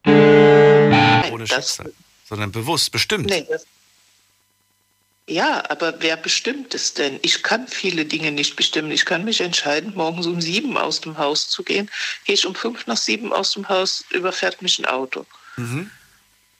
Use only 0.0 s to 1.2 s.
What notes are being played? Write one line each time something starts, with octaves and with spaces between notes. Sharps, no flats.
D3 G#3
A#2 G5 A5